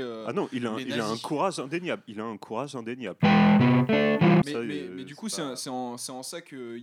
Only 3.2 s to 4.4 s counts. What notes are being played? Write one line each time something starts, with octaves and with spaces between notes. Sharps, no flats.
E3 G#3 B4 G5
C3 B3
A3 D4
E3 G3 F4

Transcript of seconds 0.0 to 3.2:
euh, Ah non, il a, un, les il a un nazis. courage indéniable. Il a un courage indéniable.